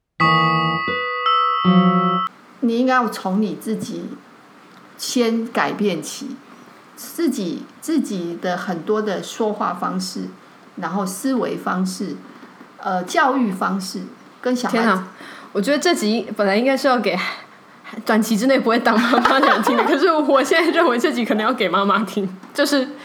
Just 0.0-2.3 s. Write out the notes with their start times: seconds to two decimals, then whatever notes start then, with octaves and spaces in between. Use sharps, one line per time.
0.20 D#2 E3 C#6 D#6 B6
0.88 B4
1.26 E6
1.64 F3 F#3